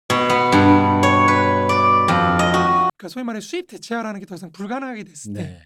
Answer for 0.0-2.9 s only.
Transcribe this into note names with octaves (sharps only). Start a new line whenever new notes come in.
B2
B3
G2
C#5
B4
D5
F2
D#5
F#4